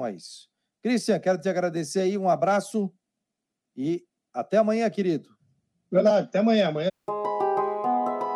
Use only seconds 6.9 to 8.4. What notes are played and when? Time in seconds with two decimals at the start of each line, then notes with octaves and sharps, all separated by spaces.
7.08 G#3
7.25 B5
7.40 G4
7.57 G#3
7.84 B3
8.06 E5
8.21 B5